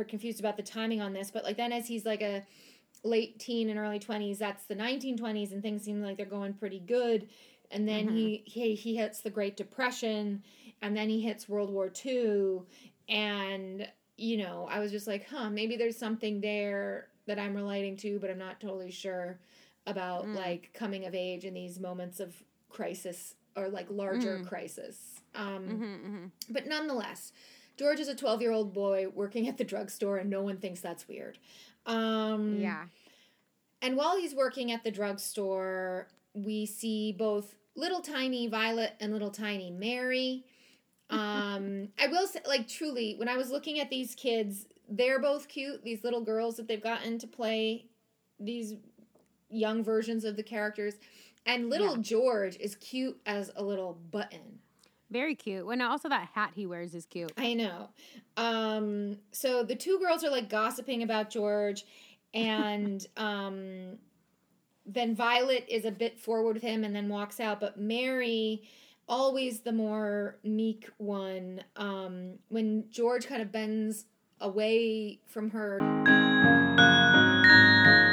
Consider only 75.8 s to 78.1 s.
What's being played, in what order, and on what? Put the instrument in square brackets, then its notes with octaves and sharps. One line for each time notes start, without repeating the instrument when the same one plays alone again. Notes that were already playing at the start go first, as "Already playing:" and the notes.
Already playing: [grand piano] D#3 G#3 C4
[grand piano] D#3 G#3 C4 [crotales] G#6
[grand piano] F#2 C#3 F3 A#3
[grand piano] F#2 C#3 F3 A#3 [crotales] F#6
[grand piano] G#2 F#3 C4 D#4
[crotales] A#6
[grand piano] G#2 F#3 C4 D#4 [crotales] G#6
[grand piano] F3 A#3 D#4 G#4 C#5 [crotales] A#6